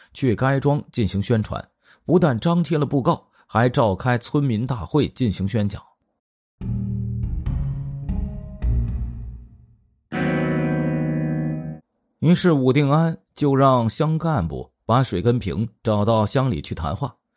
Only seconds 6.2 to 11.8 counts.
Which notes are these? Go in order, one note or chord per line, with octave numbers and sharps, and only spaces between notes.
D#1
D#3
C#3
G#3
A#1
F2
D#2 F#3 B3 C4